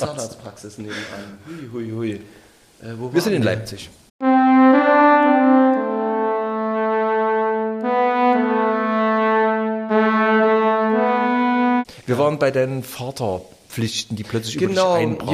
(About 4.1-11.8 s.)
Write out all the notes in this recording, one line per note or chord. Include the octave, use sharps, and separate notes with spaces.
C4
D4
C4
A3
B3
A3
A3
A3
B3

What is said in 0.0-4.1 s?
Zahnarztpraxis nebenan. Hui, hui, hui. Äh, wo Wir sind waren in Leipzig.